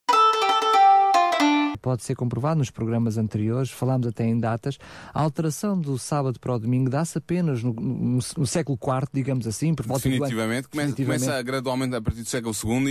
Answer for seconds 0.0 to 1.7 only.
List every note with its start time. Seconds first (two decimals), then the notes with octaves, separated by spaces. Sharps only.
0.09 B4
0.13 A4
0.33 A4
0.42 G4
0.49 A4
0.62 A4
0.73 G4
1.14 F4
1.32 E4
1.40 D4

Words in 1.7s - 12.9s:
pode ser comprovado nos programas anteriores, falámos até em datas, a alteração do sábado para o domingo dá-se apenas no, no, no, século IV, digamos assim, por volta definitivamente, do ano, começa, definitivamente. Começa gradualmente a partir do século II